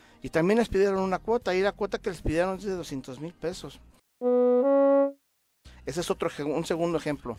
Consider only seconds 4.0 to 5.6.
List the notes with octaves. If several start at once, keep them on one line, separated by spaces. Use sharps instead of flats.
B3
C#4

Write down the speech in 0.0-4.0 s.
y también les pidieron una cuota y la cuota que les pidieron es de 200 mil pesos.